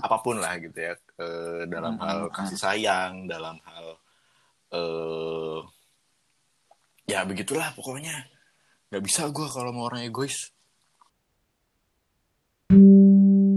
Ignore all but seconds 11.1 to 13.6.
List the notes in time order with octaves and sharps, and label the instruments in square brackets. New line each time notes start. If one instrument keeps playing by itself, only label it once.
[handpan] G3